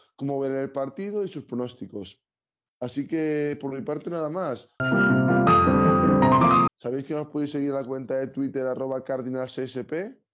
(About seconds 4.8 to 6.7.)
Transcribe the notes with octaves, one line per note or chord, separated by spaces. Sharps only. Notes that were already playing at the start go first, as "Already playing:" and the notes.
Already playing: C3 F6
G3 A#3 F4
C3
G3 A#3 F4
F2 D#6
D3 G3 C4
F2
D3 G3 C4
C3 A#5
C6
F3 A#3 D6
D#6